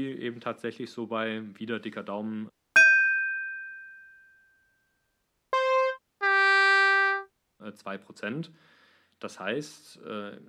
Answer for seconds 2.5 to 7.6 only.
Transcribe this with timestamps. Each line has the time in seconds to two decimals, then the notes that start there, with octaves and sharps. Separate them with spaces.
2.76 G6 D#7
5.53 C5
6.23 G4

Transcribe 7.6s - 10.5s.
2%. Äh, das heißt äh,